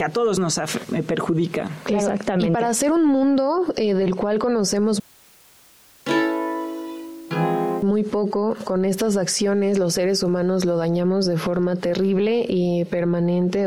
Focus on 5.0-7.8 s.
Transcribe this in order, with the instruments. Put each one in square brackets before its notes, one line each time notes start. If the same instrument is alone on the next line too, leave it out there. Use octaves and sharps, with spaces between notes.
[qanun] C#4 E4 A4 [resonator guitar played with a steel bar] B4
[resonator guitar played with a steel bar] E3 G#4 [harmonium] F3 G#3 C4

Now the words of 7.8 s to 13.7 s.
muy poco, con estas acciones los seres humanos lo dañamos de forma terrible y permanente